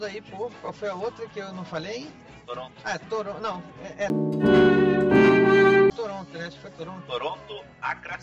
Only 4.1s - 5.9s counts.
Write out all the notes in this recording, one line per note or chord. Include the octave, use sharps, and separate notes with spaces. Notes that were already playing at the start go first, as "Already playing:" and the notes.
Already playing: D#3 A3 D4 F#4
D#2 D3 G3 F#4
C3 F#3 A3 D#4 G4
G4